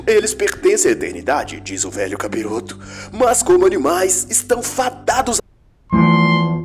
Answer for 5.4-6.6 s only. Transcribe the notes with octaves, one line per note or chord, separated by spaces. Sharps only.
E2 F3 F#3 A3 C6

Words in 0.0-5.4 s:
eles pertencem à eternidade, diz o velho capiroto, mas como animais, estão fadados